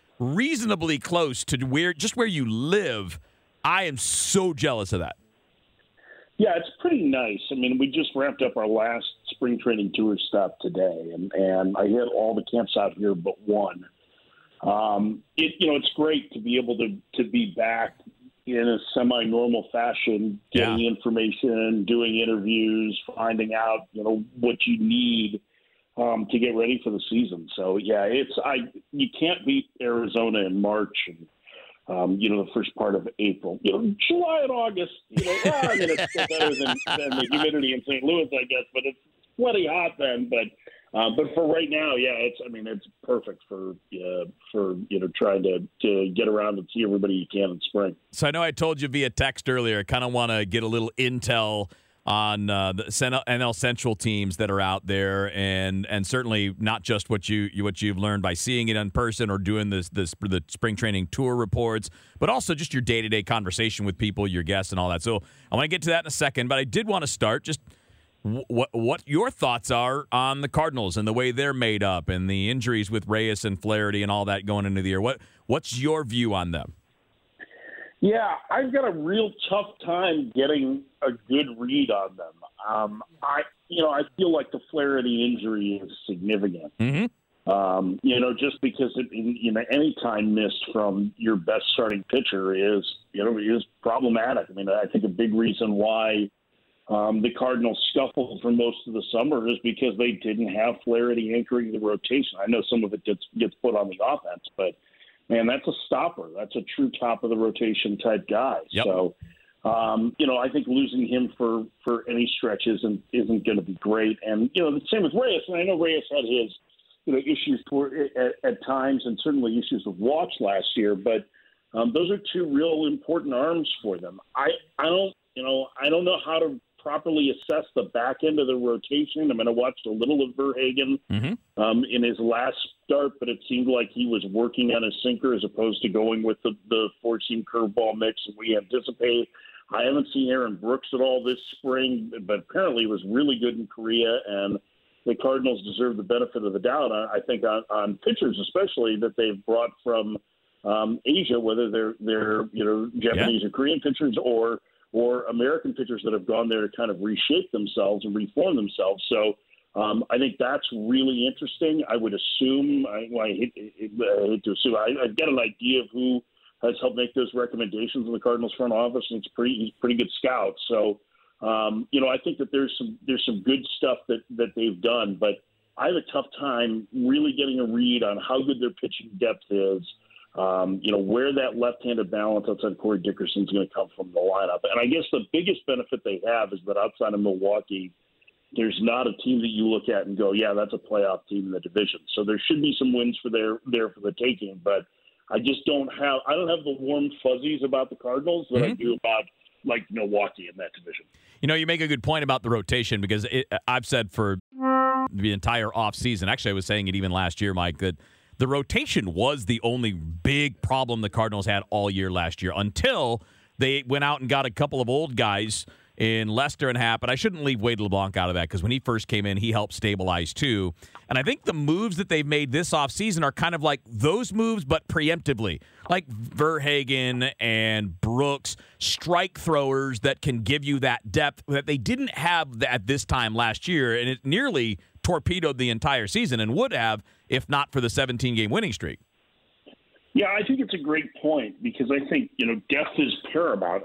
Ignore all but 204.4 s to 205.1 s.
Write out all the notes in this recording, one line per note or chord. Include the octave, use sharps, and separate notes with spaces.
C4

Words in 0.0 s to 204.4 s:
reasonably close to where just where you live. I am so jealous of that. Yeah, it's pretty nice. I mean, we just wrapped up our last spring training tour stop today, and, and I hit all the camps out here but one. Um, it you know it's great to be able to to be back in a semi-normal fashion, getting Yeah. information, doing interviews, finding out you know what you need um, to get ready for the season. So yeah, it's I you can't beat Arizona in March and um, you know the first part of April. You know July and August. You know well, I mean it's still better than, than the humidity in St. Louis, I guess, but it's plenty hot then. But uh, but for right now, yeah, it's I mean it's perfect for uh, for you know trying to to get around and see everybody you can in spring. So I know I told you via text earlier. I kind of want to get a little intel on uh, the NL Central teams that are out there, and and certainly not just what you you- what you've learned by seeing it in person or doing this this the spring training tour reports, but also just your day to day conversation with people, your guests, and all that. So I want to get to that in a second, but I did want to start just what what your thoughts are on the Cardinals and the way they're made up, and the injuries with Reyes and Flaherty and all that going into the year. What what's your view on them? Yeah, I've got a real tough time getting a good read on them. Um, I, you know, I feel like the Flaherty injury is significant. Mm-hmm. Um, you know, just because it, you know any time missed from your best starting pitcher is you know is problematic. I mean, I think a big reason why um, the Cardinals scuffled for most of the summer is because they didn't have Flaherty anchoring the rotation. I know some of it gets gets put on the offense, but man, that's a stopper. That's a true top of the rotation type guy. Yep. So, um, you know, I think losing him for for any stretch isn't isn't going to be great. And you know, the same with Reyes. And I know Reyes had his you know issues toward, at, at times, and certainly issues with walks last year. But um, those are two real important arms for them. I I don't you know I don't know how to properly assess the back end of the rotation. I mean, I watched a little of Verhagen Mm-hmm. um, in his last start, but it seemed like he was working on his sinker as opposed to going with the, the four seam curveball mix that we anticipate. I haven't seen Aaron Brooks at all this spring, but apparently he was really good in Korea, and the Cardinals deserve the benefit of the doubt. I I think on, on pitchers, especially that they've brought from um, Asia, whether they're they're you know Japanese or Korean pitchers or or American pitchers that have gone there to kind of reshape themselves and reform themselves. So um, I think that's really interesting. I would assume, I, I, hate, I hate to assume, I, I've got an idea of who has helped make those recommendations in the Cardinals front office, and it's pretty, he's pretty good scout. So, um, you know, I think that there's some there's some good stuff that that they've done, but I have a tough time really getting a read on how good their pitching depth is. Um, you know, where that left-handed balance outside Corey Dickerson is going to come from the lineup. And I guess the biggest benefit they have is that outside of Milwaukee, there's not a team that you look at and go, yeah, that's a playoff team in the division. So there should be some wins for there there for the taking, but I just don't have I don't have the warm fuzzies about the Cardinals that I do about like Milwaukee in that division. You know, you make a good point about the rotation because it, I've said for